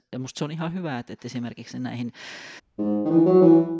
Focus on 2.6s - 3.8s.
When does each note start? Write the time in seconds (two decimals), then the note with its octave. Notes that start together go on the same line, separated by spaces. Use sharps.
2.79 G#2
3.05 D#3
3.10 E3
3.26 F#3
3.42 E3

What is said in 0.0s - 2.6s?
Ja musta se on ihan hyvä, että, että esimerkiksi näihin